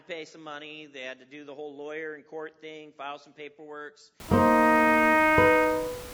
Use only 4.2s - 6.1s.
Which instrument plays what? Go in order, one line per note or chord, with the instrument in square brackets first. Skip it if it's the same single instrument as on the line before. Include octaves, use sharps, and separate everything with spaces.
[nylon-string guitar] A#3 C5 [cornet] D#4
[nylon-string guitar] B4